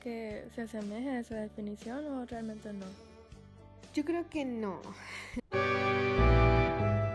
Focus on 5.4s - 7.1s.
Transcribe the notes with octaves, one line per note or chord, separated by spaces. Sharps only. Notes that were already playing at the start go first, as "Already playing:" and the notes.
G2 B2 G4 C#5 D5
A#1 E3
G#2 E5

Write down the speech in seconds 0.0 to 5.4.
que se asemeje a esa definición o realmente no? Yo creo que no.